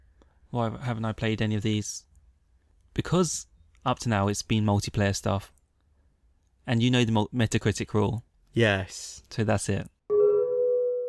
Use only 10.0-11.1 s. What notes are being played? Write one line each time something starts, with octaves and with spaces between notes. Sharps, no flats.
G#4
B4
B4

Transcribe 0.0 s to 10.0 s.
Why haven't I played any of these? Because up to now it's been multiplayer stuff, and you know the Metacritic rule, Yes. so that's it.